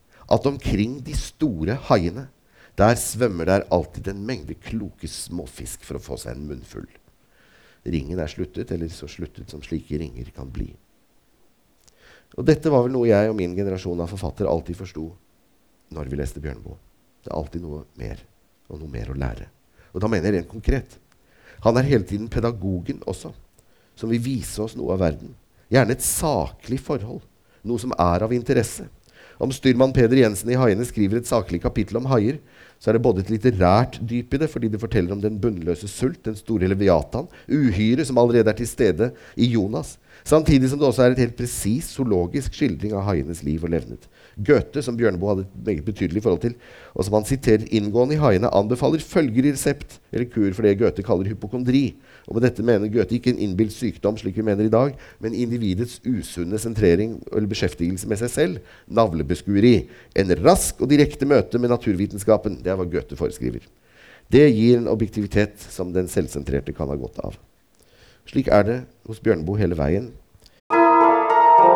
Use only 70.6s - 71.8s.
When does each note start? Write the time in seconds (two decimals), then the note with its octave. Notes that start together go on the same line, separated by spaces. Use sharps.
70.70 E4 A#4 G#5 D#6
71.00 A4 D5 F5
71.30 A4 A#4 E5 A#5
71.58 F3 G3